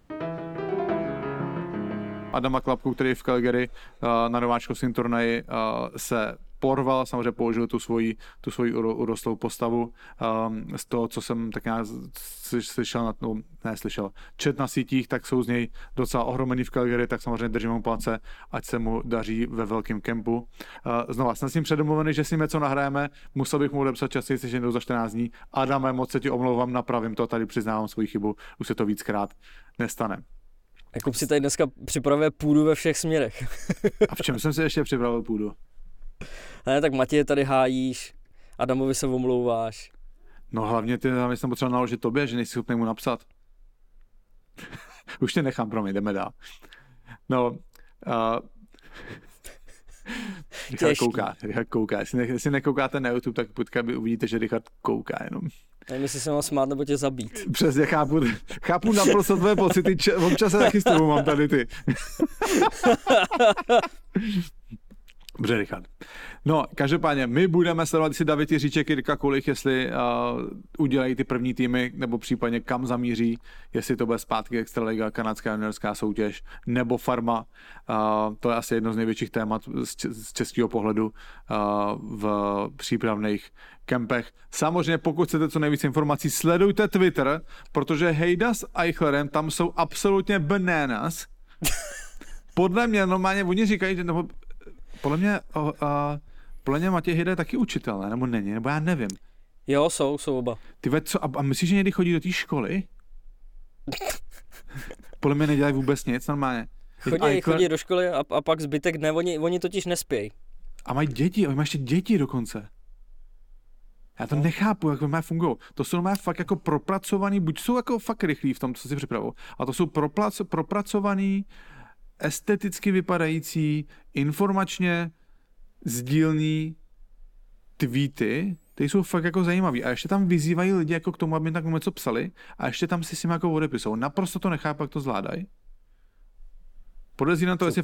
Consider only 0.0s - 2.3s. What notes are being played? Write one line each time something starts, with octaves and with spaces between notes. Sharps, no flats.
D#4
E3 E4
E3
E3 G4
G3 F#4
F4
C#2 E3 E4
C#3
C#3
F3
F3
G#2
G#2